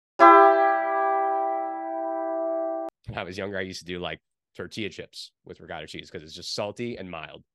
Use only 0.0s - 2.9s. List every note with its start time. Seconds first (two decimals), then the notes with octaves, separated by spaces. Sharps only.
0.19 G3 E4 G4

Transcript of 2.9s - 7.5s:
when I was younger, I used to do like tortilla chips with ricotta cheese because it's just salty and mild.